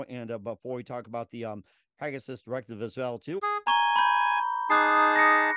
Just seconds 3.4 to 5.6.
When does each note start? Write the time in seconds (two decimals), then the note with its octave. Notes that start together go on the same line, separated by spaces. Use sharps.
3.43 G#4
3.67 G#5 A#5 C#6 G7
3.96 B5 G6
4.70 D#4 G#4 A5 D6 F#6 C7
5.16 A#6 C#7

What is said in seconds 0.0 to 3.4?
And uh, before we talk about the um Pegasus directive as well, too.